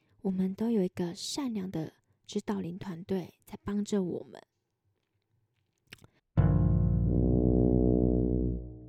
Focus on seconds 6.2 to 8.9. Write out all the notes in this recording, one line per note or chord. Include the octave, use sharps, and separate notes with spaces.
A#1 G2 D3 E3
B1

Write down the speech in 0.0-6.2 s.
我们都有一个善良的指导灵团队在帮着我们。